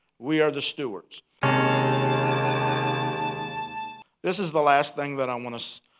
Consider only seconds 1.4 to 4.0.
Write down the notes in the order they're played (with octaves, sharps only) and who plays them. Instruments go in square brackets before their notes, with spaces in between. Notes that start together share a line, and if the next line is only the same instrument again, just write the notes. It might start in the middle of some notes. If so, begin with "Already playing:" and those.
[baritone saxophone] D#2 [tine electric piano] C3 [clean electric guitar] G#3 C#4 [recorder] A5